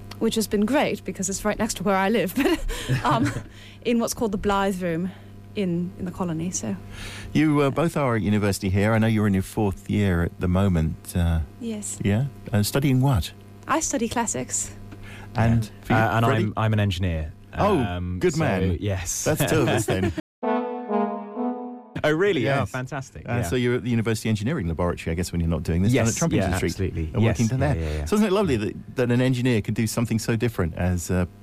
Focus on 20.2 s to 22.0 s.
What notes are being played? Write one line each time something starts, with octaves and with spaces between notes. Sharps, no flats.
A3 B3
G#3 A#3
A3 B3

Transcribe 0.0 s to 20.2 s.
which has been great because it's right next to where I live. But um, in what's called the Blythe Room in, in the colony. So You uh, both are at university here. I know you're in your fourth year at the moment. Uh, yes, yeah, uh, studying what? I study classics. And for you, Uh, and Freddie? I'm I'm an engineer. Oh, good so, man. Yes, That's two of us then.